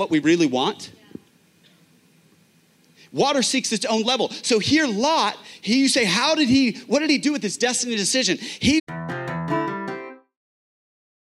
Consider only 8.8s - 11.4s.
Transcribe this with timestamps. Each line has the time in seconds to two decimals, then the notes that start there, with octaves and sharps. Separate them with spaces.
8.88 E2
9.09 C3 F3 C4
9.28 E2
9.48 D3 A3 E4
9.67 G3
9.88 C4 G4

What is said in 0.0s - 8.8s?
what we really want. Water seeks its own level. So here, Lot, he, you say, how did he, what did he do with his destiny decision? He